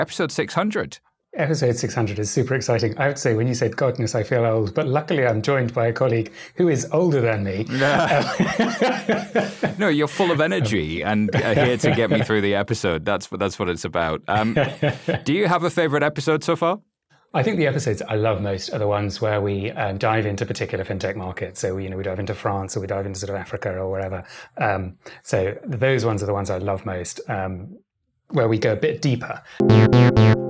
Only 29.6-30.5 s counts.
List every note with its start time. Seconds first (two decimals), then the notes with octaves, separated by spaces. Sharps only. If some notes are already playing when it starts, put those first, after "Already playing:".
Already playing: C3 G#3 C4 F4
29.69 A2
29.93 B2
30.17 A2